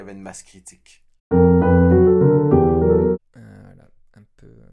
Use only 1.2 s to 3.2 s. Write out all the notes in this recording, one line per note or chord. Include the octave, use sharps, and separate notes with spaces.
F2 A#4
F2 B4
F#3 F#4
A4
D3 A#4
A4
E2 G4
F#3 A#4
A4
A#4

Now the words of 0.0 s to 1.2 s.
avait une masse critique.